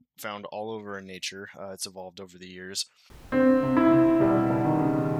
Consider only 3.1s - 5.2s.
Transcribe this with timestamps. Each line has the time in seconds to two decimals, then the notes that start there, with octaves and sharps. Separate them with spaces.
3.32 D3 C4
3.63 C3
3.77 E4
3.91 C3
4.20 B2 G3
4.50 B2
4.65 D#3
4.79 C#3